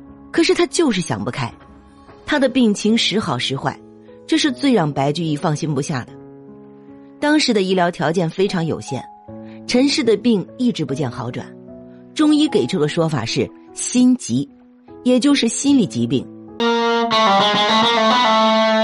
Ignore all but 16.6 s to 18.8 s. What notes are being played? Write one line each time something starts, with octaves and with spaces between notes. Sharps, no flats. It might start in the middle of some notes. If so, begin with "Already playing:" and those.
Already playing: A#3
A3
G3
G#3
G#3
A3
A#3
A3
B3
A3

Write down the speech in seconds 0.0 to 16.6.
可是她就是想不开。她的病情时好时坏，这是最让白居易放心不下的。当时的医疗条件非常有限，陈氏的病一直不见好转。中医给出的说法是心疾，也就是心理疾病。